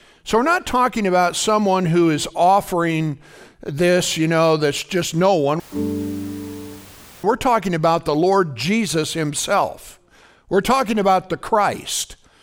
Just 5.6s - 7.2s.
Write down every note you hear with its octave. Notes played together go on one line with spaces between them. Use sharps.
G2 A3